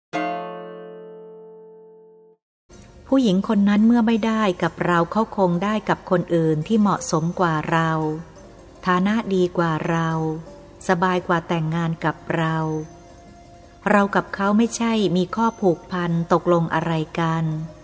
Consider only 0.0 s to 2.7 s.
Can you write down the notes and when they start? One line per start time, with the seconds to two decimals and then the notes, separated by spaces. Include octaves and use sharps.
0.13 F3 A3 D#4 C#5 F5